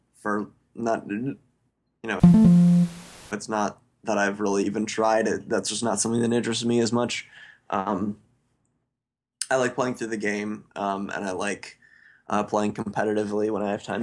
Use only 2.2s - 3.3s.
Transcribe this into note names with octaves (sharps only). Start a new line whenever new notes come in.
F3
A3
F3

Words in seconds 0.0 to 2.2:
for not you know,